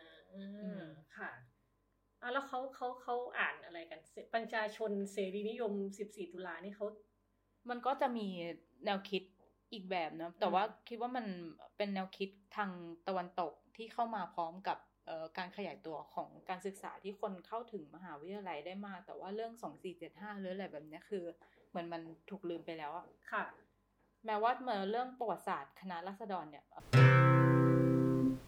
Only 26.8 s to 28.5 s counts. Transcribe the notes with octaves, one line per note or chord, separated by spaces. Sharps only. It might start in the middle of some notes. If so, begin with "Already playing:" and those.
C3 E3